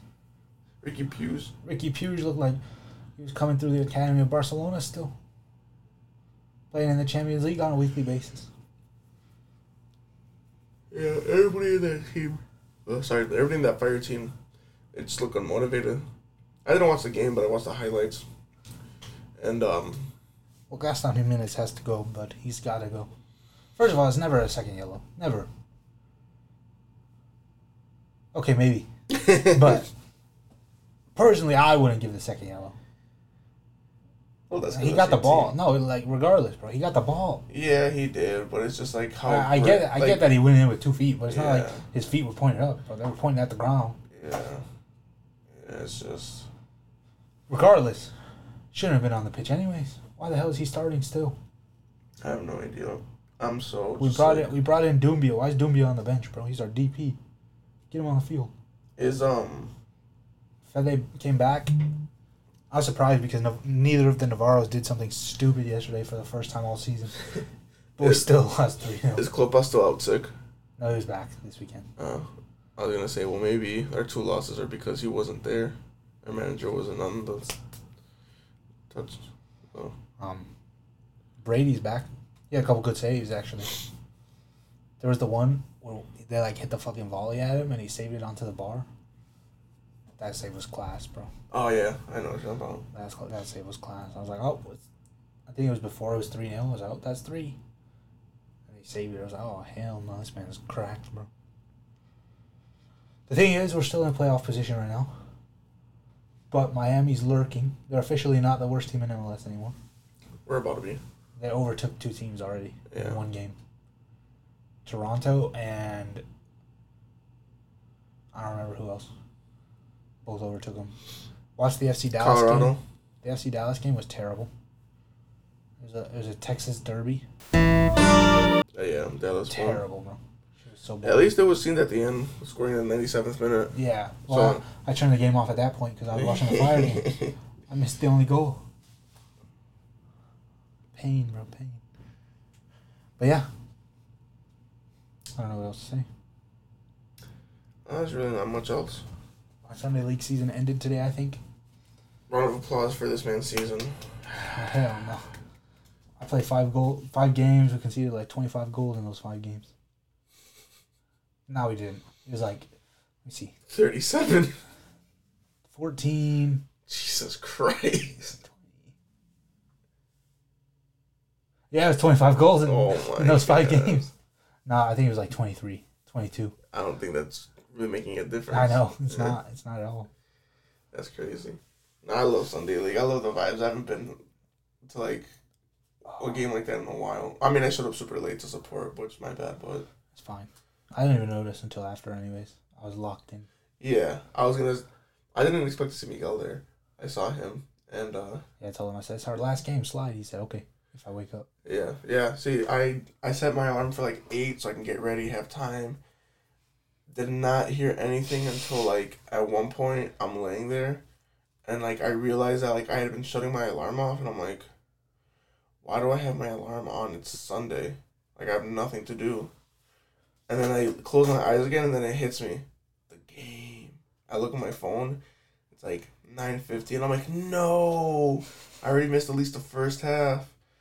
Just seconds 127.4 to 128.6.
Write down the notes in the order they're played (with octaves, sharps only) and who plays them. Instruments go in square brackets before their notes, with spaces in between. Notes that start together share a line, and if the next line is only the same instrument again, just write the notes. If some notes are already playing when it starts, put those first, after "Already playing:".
[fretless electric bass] D1 A1 [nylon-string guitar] E3
[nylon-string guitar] F3 G3 [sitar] D4 [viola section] A#4 D5